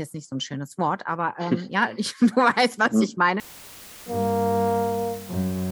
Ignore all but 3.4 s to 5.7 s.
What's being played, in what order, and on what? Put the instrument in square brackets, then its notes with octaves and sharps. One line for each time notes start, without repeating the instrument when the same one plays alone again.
[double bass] G2 [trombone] A#3
[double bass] F#2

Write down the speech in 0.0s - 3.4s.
jetzt nicht so ein schönes Wort, aber ähm, ja, ich, du weißt, was ich meine.